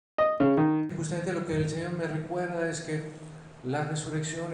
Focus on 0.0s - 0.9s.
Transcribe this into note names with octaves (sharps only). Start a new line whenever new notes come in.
D#5
C#3
D#3